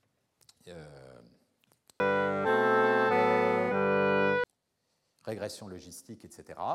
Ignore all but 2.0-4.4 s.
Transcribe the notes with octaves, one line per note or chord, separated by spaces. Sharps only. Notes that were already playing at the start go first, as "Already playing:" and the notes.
Already playing: G2 D3 G3 B4
B2 A3 C4 A4
A2 F#3 B3
G2 D3 G3 B4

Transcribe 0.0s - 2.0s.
euh,